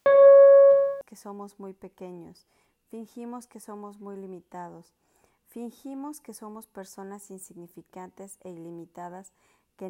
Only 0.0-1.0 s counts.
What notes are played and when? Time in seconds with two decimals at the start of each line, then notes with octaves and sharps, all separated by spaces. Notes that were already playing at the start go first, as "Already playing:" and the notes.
0.06 C#5